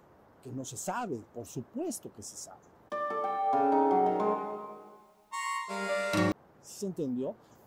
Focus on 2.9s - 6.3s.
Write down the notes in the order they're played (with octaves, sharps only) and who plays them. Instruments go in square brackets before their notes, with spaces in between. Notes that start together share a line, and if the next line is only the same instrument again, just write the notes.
[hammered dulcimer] D5
A4
G5
C#3
D#4
F#3
D#3
G#3
[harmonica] A#5 C6 C#6
[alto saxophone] G3 [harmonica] G#3 A#4 F5
[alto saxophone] D5
[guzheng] G#2 F#3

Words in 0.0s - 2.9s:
que no se sabe. Por supuesto que se sabe.